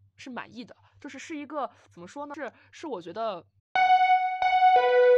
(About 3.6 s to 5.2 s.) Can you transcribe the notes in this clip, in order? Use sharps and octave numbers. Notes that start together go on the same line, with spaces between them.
F#5
F#5
B4